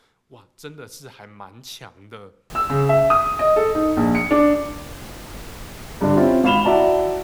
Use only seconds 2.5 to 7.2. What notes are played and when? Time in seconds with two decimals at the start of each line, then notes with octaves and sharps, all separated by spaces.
2.55 E6
2.69 C#3
2.89 E5
3.10 D#6
3.39 D#5
3.56 A4
3.75 D#4
3.97 A#1
4.15 C#7
4.31 D4
6.01 G2 D3 D4
6.16 C4 C#4 E4 F4
6.44 G#1 F5 B5 E7 F7 G7
6.64 E4 F#4 D5 A5 A#5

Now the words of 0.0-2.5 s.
哇，真的是还蛮强的。